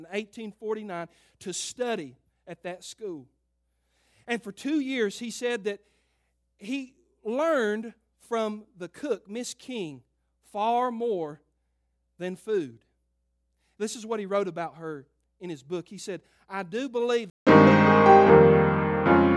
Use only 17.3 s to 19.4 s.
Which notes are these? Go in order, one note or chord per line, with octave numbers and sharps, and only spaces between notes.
G2 D#3 G#3 C4 D#4 C5
C4 C5
G#4
G4 G5
F2 D#3 G3 A#3
F2 C#3 G#3 C#4 F4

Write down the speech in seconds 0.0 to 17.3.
1849 to study at that school. And for two years, he said that he learned from the cook, Miss King, far more than food. This is what he wrote about her in his book. He said, I do believe